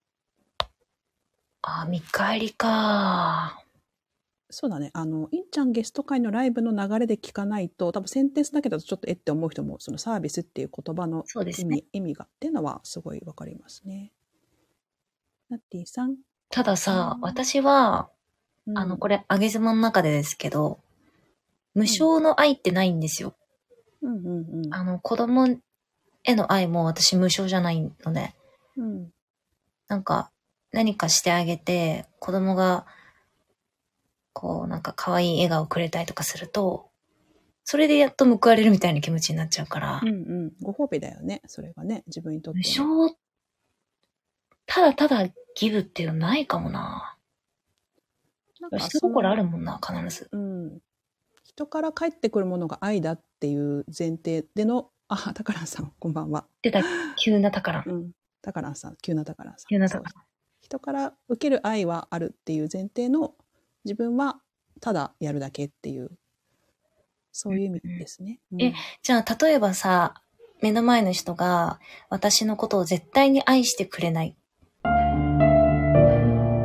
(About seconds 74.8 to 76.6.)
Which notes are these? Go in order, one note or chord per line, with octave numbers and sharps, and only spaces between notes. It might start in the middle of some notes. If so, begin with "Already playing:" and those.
D2 F5
D3
D2 E5
D3
A#1 D5
A#2